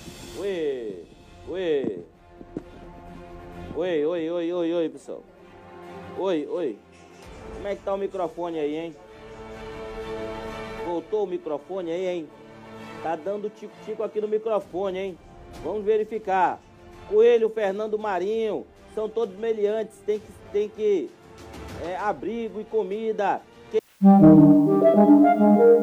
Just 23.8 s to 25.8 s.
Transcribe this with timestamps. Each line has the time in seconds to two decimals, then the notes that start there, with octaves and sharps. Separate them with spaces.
24.01 G3
24.20 D#3
24.36 D4
24.65 G4
24.82 E5
24.94 G#3
25.07 D4
25.22 F5
25.37 G#3
25.57 A#4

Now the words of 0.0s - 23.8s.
Oi! Oi! Oi, oi, oi, oi, oi, pessoal. Oi, oi. Como é que tá o microfone aí, hein? Voltou o microfone aí, hein? Tá dando tico-tico aqui no microfone, hein? Vamos verificar. Coelho, Fernando Marinho, são todos meliantes, tem que, tem que é, abrigo e comida.